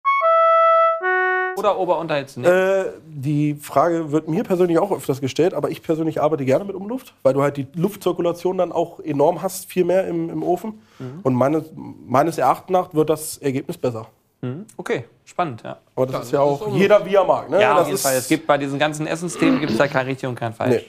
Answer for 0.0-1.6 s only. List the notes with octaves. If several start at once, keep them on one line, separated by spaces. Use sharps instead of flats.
C#6
E5
F#4